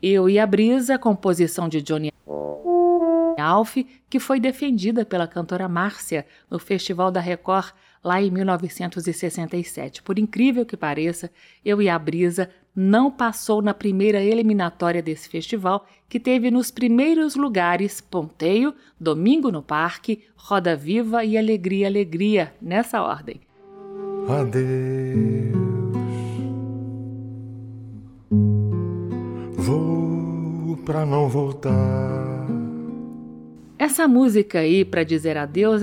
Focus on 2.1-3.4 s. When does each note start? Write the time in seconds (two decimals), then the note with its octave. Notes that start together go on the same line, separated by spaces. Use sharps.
2.28 D2
2.65 F4
2.98 E4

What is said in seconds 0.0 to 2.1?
Eu e a Brisa, composição de Johnny